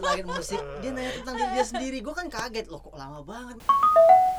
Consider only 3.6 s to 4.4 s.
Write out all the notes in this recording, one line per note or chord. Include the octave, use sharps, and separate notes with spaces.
C#6
D#6
E5
F#5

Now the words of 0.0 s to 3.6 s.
langit musik, dia nanya tentang diri dia sendiri. Gue kan kaget loh, kok lama banget